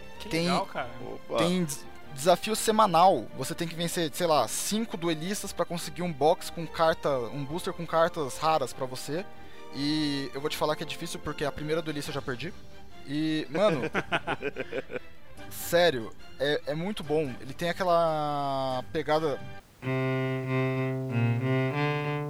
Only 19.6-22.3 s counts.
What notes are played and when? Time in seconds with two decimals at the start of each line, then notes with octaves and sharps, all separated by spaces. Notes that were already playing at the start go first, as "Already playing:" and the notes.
19.83 C3
20.47 C3
21.11 A#2
21.43 C3
21.75 D3